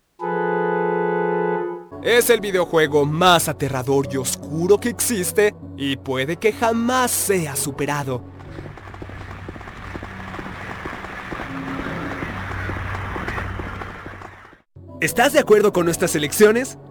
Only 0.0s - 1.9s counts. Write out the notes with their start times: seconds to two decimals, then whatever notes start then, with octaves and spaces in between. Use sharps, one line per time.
0.21 F3 G#4 A4 B4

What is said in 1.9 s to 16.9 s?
Es el videojuego más aterrador y oscuro que existe y puede que jamás sea superado. ¿Estás de acuerdo con nuestras elecciones?